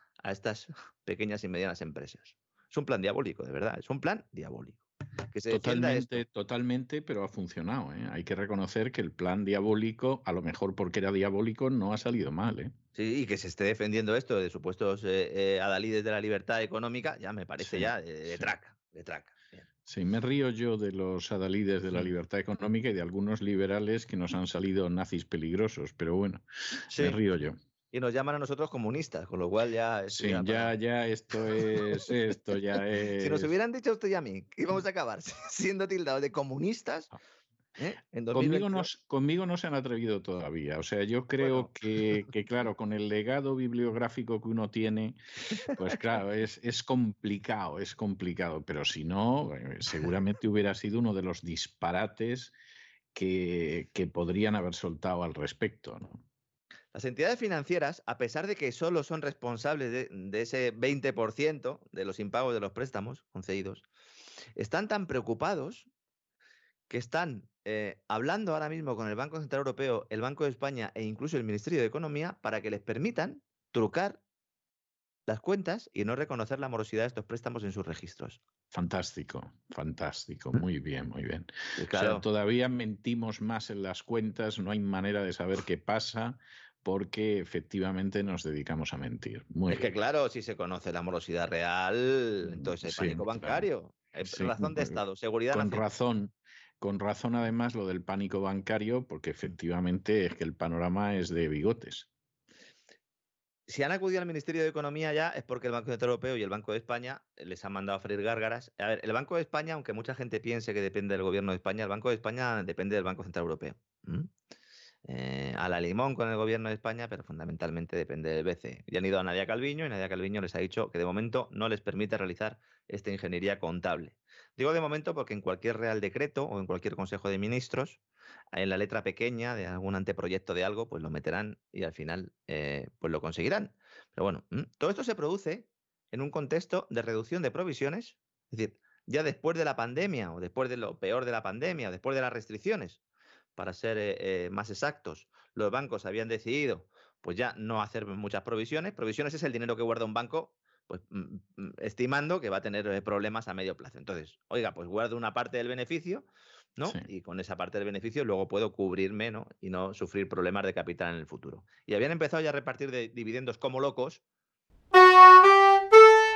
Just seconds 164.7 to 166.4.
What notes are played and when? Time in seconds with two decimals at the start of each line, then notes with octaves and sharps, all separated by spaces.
164.94 F#4
165.44 G4
165.93 A4